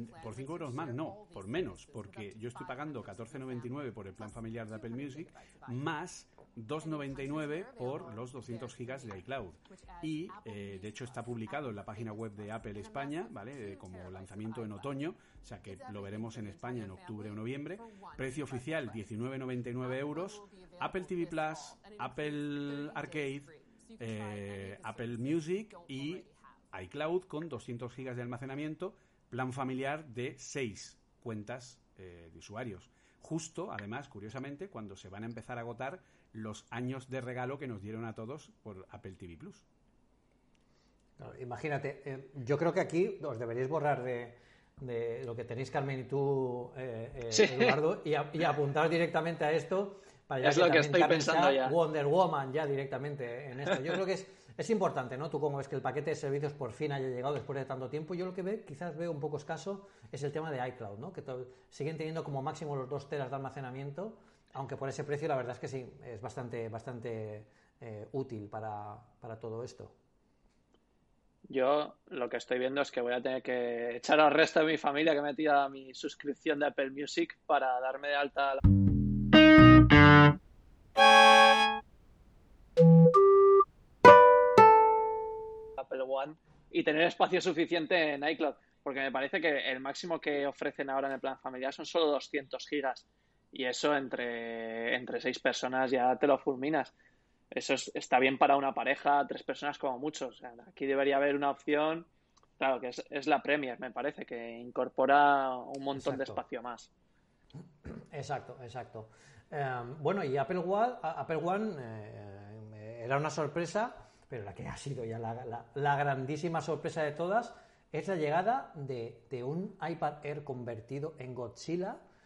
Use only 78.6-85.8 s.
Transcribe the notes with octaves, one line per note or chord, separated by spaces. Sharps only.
G2
E1
D#4
B1 D#3
F#1 F#2 D3
A3 C#5 G5 G#5
E3
G4
B4 D5
A4